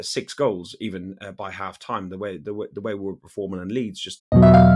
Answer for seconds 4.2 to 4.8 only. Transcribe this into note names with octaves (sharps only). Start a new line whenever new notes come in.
E2 B2 F#3 D#5
E5
F5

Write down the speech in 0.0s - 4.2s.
six goals even uh, by half time. The way, the way the way we were performing in Leeds just